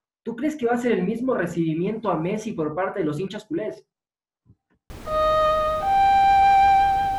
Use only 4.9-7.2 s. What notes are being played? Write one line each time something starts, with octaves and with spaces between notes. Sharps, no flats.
D#5
G5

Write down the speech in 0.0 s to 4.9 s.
¿Tú crees que va a ser el mismo recibimiento a Messi por parte de los hinchas culés?